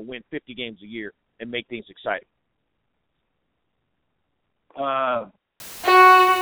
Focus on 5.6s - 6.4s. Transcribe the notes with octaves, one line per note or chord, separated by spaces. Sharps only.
F#4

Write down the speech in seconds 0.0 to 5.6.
win 50 games a year and make things exciting. Uh,